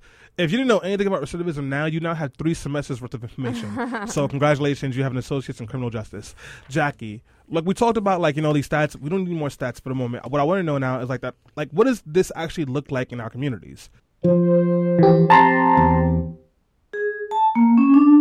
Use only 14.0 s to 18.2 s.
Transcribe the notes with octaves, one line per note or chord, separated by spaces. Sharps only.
F3 C5
E3 G4
C4 G4 A5 A#5 C6
E2
G#4
A5
A#3
C#4
D4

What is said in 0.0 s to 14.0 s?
if you didn't know anything about recidivism, now you now have three semesters worth of information. so congratulations, you have an associate's in criminal justice. Jackie, look, we talked about like you know these stats. We don't need more stats for the moment. What I want to know now is like that, like what does this actually look like in our communities?